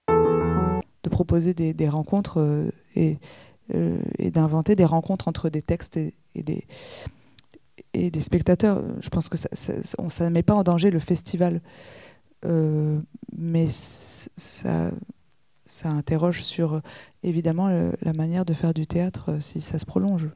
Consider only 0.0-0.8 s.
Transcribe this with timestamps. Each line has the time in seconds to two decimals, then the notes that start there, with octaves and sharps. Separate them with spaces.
0.08 E2 A4
0.25 E2
0.41 E2
0.56 F#3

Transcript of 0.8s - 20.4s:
de proposer des, rencontres euh, et, euh, d'inventer des rencontres entre des textes et, des et des spectateurs. Je pense que ça, ça, ne met pas en danger le festival, Euh, mais ça, ça interroge sur euh, évidemment la manière de faire du théâtre euh, si ça se prolonge.